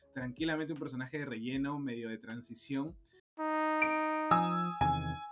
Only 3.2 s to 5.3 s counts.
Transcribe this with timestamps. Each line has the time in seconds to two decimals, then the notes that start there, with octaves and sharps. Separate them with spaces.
3.40 D#4
3.82 D7
4.31 F3 G#5 D#6 E6
4.81 E2 C3 D#3 G#5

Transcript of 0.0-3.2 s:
tranquilamente un personaje de relleno, medio de transición,